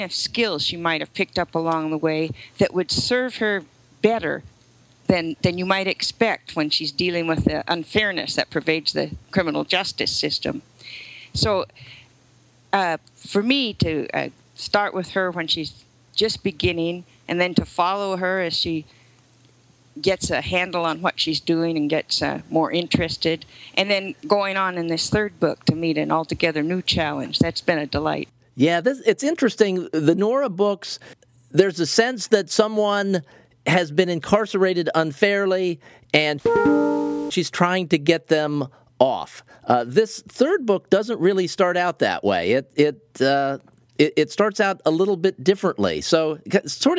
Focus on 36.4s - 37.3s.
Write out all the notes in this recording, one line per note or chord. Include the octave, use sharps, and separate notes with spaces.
A#4
G#4
D4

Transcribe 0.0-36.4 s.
of skills she might have picked up along the way that would serve her better than, than you might expect when she's dealing with the unfairness that pervades the criminal justice system. So, uh, for me to uh, start with her when she's just beginning, and then to follow her as she gets a handle on what she's doing and gets uh, more interested, and then going on in this third book to meet an altogether new challenge. That's been a delight. Yeah, this, it's interesting. The Nora books, there's a sense that someone has been incarcerated unfairly, and